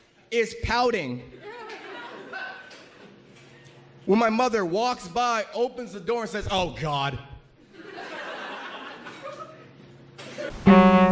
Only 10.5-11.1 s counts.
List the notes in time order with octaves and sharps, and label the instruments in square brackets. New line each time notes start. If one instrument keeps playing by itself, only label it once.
[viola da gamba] F#3 [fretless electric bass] G3